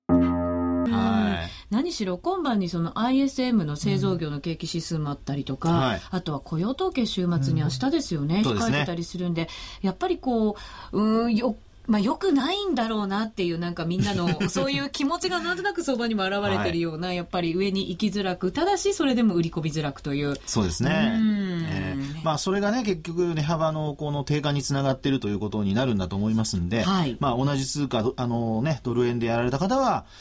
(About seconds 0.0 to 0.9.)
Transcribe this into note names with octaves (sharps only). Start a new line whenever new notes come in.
F2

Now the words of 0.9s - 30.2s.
はい。何しろ今晩にその ISM の製造業の景気指数もあったりとか、はい、あとは雇用統計週末に明日ですよね、控えてたりするんで、やっぱりこう、うん、よまあ、よくないんだろうなっていう、なんかみんなの、そういう気持ちがなんとなく相場にも表れてるような、はい、やっぱり上に行きづらく、ただしそれでも売り込みづらくという。そうですね。うん、まあ、それがね、結局、値幅のこの低下につながっているということになるんだと思いますんで、はい、まあ、同じ通貨、あのね、ドル円でやられた方は、